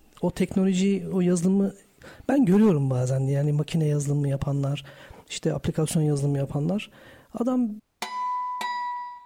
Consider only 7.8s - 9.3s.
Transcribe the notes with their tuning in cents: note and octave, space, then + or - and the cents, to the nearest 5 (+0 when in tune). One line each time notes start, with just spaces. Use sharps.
B5 +15
B5 -20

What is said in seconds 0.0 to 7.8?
o teknoloji, o yazılımı ben görüyorum bazen yani makine yazılımı yapanlar, işte aplikasyon yazılımı yapanlar. Adam